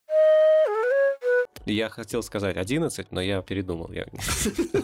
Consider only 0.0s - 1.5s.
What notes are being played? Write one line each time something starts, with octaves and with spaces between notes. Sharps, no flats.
D#5
G#4
A4
B4
C#5
B4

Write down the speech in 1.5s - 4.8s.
Я хотел сказать 11, но я передумал. Я